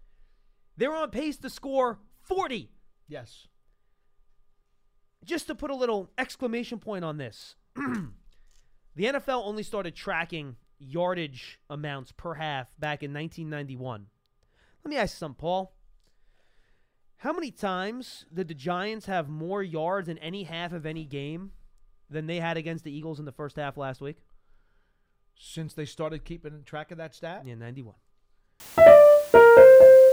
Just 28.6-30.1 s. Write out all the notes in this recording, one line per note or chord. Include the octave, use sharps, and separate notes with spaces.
E5
D5
A#4
C5
C5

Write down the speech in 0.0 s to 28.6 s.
They were on pace to score 40. Yes. Just to put a little exclamation point on this, the NFL only started tracking yardage amounts per half back in 1991. Let me ask you something, Paul. How many times did the Giants have more yards in any half of any game than they had against the Eagles in the first half last week? Since they started keeping track of that stat. Yeah, 91.